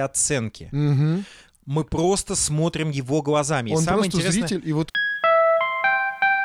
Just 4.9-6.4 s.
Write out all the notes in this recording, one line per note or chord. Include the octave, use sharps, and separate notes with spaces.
G#6
E5
C6
G5
G5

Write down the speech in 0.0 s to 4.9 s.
оценки. Угу мы просто смотрим его глазами. Он и самое просто интересное... зритель, и вот